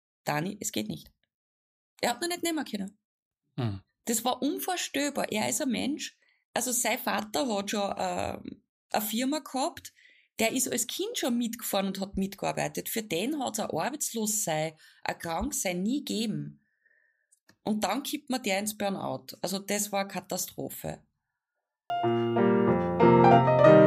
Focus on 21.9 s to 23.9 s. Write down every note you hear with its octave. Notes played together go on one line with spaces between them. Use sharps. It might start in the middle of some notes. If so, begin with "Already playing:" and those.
Already playing: F5
A#2
G3 A#3
F2
C3 F3 A#3
G5
C3 F5
D#5
D5
D#3 G3 D#5